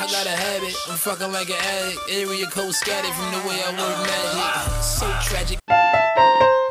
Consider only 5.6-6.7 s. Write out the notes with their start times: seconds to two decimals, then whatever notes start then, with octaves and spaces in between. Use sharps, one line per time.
5.70 F5 A5
5.93 E5
6.17 C5 A#5
6.40 C5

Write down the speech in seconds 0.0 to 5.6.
I got a habit, I'm fucking like an addict. Area code scattered from the way I work magic. So tragic,